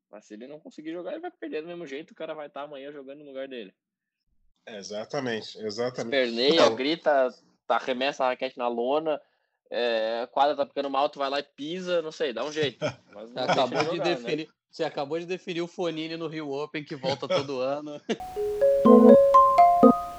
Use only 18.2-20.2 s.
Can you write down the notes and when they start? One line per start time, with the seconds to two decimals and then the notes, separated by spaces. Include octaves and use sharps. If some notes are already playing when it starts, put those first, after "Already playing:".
Already playing: F#5
18.36 G#4
18.61 C#5
18.85 A3 B3 C6
19.09 C#5
19.34 C6
19.58 F5
19.83 A#3 C4 D#6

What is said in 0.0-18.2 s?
Mas se ele não conseguir jogar, ele vai perder do mesmo jeito. O cara vai estar tá amanhã jogando no lugar dele. exatamente, exatamente. Perneia, grita, arremessa a raquete na lona. É, a quadra tá ficando mal, tu vai lá e pisa, não sei, dá um jeito. Acabou de jogar, né? definir. Né? Você acabou de definir o Fonini no Rio Open, que volta todo ano